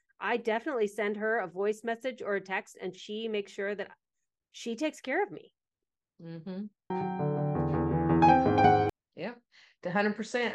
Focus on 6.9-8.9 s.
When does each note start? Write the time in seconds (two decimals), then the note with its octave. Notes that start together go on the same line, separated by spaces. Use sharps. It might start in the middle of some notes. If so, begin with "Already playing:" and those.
Already playing: F#3 G5
7.01 F#3
7.19 D3
7.37 D3
7.55 E2
7.73 E2
7.91 E3
8.09 E2
8.22 G#5
8.28 C4 G5
8.46 G#2
8.58 G5
8.64 G#2 F#5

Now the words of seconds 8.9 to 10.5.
Yeah, to 100%.